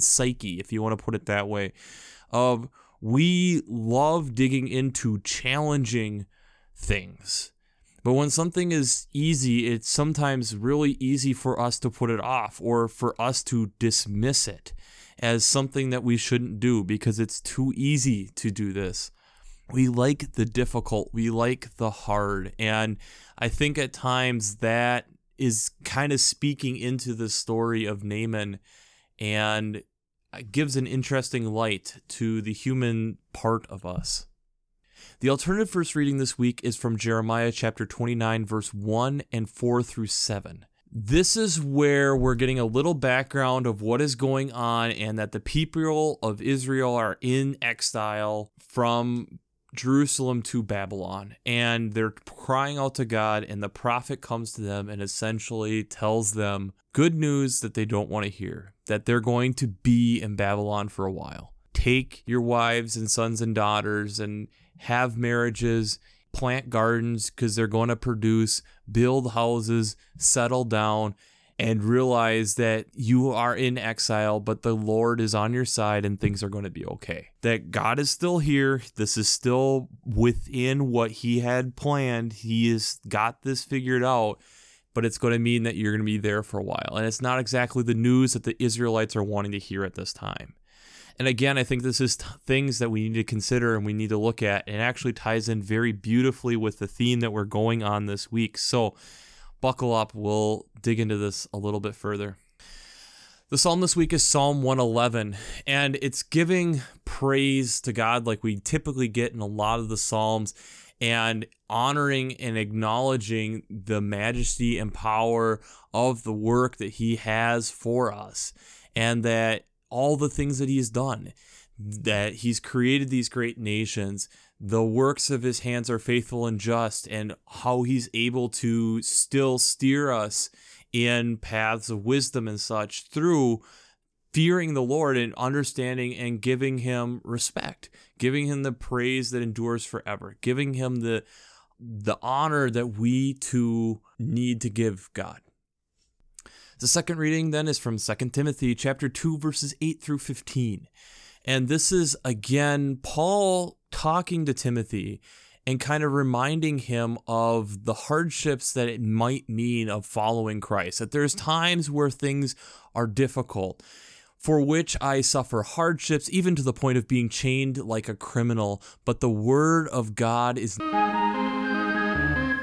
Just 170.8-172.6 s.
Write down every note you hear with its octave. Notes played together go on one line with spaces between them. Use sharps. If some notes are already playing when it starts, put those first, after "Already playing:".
Already playing: D#4
G#3 G#5
G#5
G#3 A#5
C4 C6
G#3
G6
D#4
G6
G#3 G#6
D2
C4